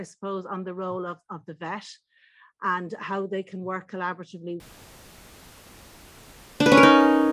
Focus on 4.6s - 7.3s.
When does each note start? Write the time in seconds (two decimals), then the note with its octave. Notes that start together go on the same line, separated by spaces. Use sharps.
6.60 D4
6.66 B4
6.72 C#4
6.77 A#4
6.83 D#4